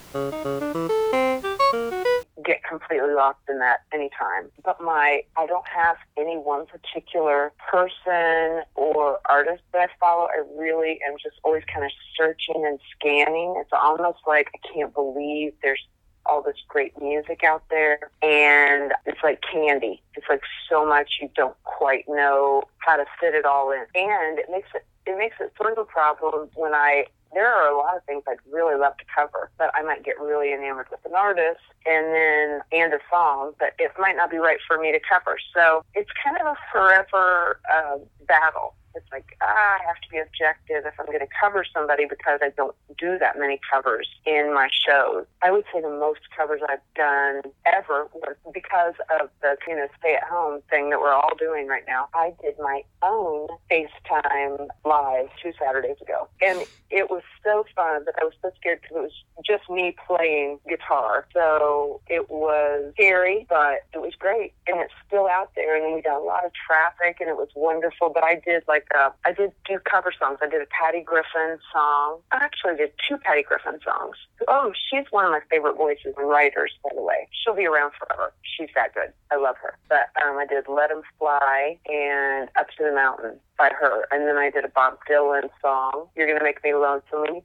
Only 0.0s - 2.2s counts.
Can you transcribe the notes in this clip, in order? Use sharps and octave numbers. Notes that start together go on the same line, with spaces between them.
C#3
D#4
C#3
D4
E3
A4
C4
G4
C#5
A#3
F#4
B4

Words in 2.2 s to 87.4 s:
get completely lost in that anytime. But my I don't have any one particular person or artist that I follow. I really am just always kind of searching and scanning. It's almost like I can't believe there's all this great music out there and it's like candy. It's like so much you don't quite know how to fit it all in. And it makes it it makes it sort of a problem when I there are a lot of things I'd really love to cover, but I might get really enamored with an artist and then and a song, but it might not be right for me to cover. So it's kind of a forever uh, battle it's like ah, I have to be objective if I'm going to cover somebody because I don't do that many covers in my shows. I would say the most covers I've done ever was because of the you know stay at home thing that we're all doing right now. I did my own FaceTime live two Saturdays ago, and it was so fun. But I was so scared because it was just me playing guitar, so it was scary, but it was great, and it's still out there. And we got a lot of traffic, and it was wonderful. But I did like uh, I did do cover songs. I did a Patty Griffin song. I actually did two Patty Griffin songs. Oh, she's one of my favorite voices and writers, by the way. She'll be around forever. She's that good. I love her. But um, I did Let 'Em Fly and Up to the Mountain by her. And then I did a Bob Dylan song, You're Gonna Make Me Lonesome When You